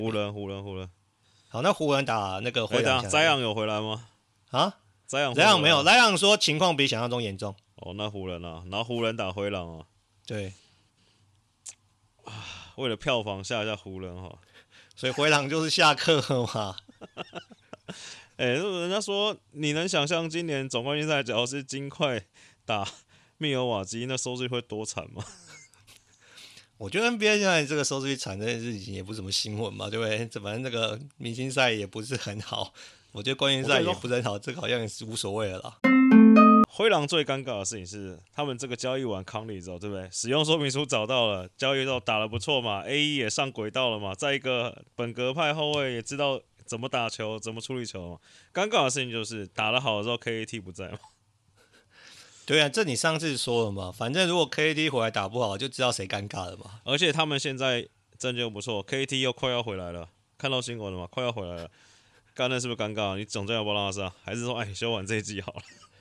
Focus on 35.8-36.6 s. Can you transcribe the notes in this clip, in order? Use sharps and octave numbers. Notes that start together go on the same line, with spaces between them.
C4
A3
D#5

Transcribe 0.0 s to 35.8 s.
湖人，湖人，湖人。好，那湖人打那个灰狼，莱昂有回来吗？啊，莱昂，莱昂没有，莱昂说情况比想象中严重。哦，那湖人啊，然后湖人打灰狼啊，对，啊，为了票房下一下湖人哈，所以灰狼就是下课嘛。哎、欸，人家说你能想象今年总冠军赛，只要是金块打密尔瓦基，那收视率会多惨吗？我觉得 NBA 现在这个收视率惨这件事情也不是什么新闻嘛，对不对？反正这个明星赛也不是很好。我觉得冠军赛也不是很好，这个好像也是无所谓了啦。